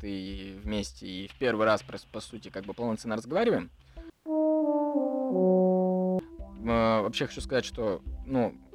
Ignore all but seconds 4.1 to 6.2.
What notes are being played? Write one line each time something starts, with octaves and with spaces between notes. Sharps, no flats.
D#4
D4
C4
F#3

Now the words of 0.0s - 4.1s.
и вместе, и в первый раз, по, сути, как бы полноценно разговариваем.